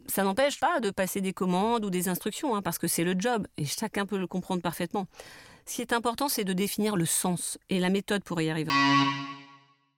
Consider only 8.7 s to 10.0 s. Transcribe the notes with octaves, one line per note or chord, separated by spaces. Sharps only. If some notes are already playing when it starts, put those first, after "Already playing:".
Already playing: C#3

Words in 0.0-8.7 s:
Ça n'empêche pas de passer des commandes ou des instructions, hein, parce que c'est le job, et chacun peut le comprendre parfaitement. Ce qui est important, c'est de définir le sens et la méthode pour y arriver